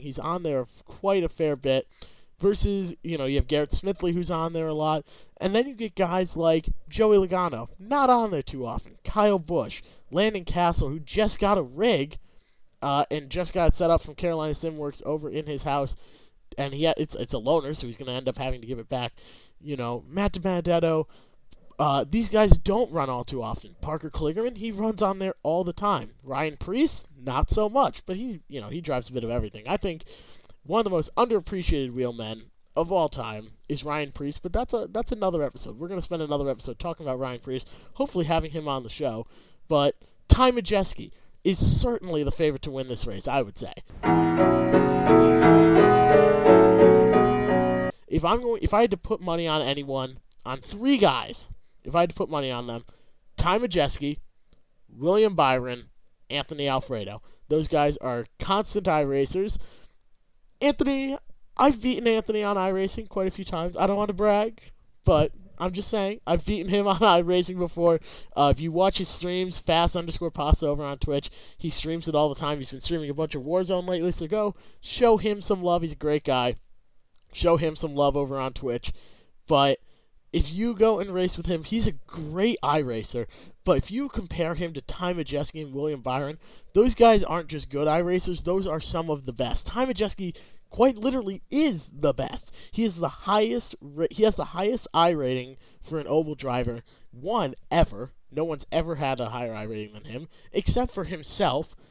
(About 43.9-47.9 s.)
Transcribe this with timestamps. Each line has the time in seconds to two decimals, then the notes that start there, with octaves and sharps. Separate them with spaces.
44.03 G#2 E3 B3
44.37 B2 F#3 C#4 E4
44.72 C#3 F#3 B3 F#4
45.06 E2 B2 A3 E4
45.41 G#2 E3 A3 E4
45.75 B2 G#3 B3 F#4
46.09 D3 G#3 D4
46.44 A2 F#3 C#4 E4 A4
46.78 B2 F#3 A3 C#4
47.13 B2 G#3 B3
47.48 B2 F#3 C#4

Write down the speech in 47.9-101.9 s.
If I'm going if I had to put money on anyone, on three guys, if I had to put money on them, Ty Majeski, William Byron, Anthony Alfredo. Those guys are constant racers Anthony, I've beaten Anthony on iRacing quite a few times. I don't want to brag, but I'm just saying I've beaten him on iRacing before. Uh, if you watch his streams, fast underscore pasta over on Twitch, he streams it all the time. He's been streaming a bunch of Warzone lately, so go show him some love. He's a great guy. Show him some love over on Twitch. But if you go and race with him, he's a great iRacer. But if you compare him to Ty Majeski and William Byron, those guys aren't just good iRacers, those are some of the best. Ty Majeski quite literally is the best. He is the highest. He has the highest iRating for an oval driver, one ever. No one's ever had a higher iRating than him, except for himself.